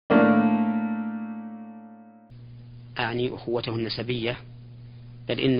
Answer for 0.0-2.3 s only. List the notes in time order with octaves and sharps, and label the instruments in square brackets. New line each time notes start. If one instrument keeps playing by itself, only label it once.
[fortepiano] A2 A3 A#3 D4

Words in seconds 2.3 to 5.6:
أعني أخوته النسبية بل إن